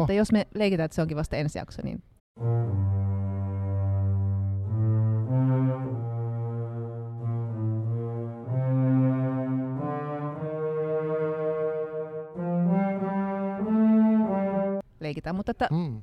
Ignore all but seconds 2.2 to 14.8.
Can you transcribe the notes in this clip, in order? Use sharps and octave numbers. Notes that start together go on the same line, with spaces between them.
A#2
G2
A2
C3
A#2
A#2
A2
A#2
C3
D3
D#3
F3
G3
G3
A3
G3